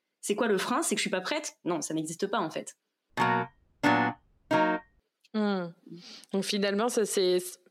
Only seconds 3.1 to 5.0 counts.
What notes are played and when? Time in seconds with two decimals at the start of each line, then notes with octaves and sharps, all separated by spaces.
3.17 B2 F#3 A#3
3.83 A#2 F#3 B3 D4
4.51 F#3 A#3 D#4